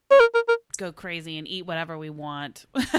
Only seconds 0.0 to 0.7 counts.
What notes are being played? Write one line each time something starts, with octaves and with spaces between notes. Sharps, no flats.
C#5
A#4
A#4
A#4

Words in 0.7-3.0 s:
go crazy and eat whatever we want"?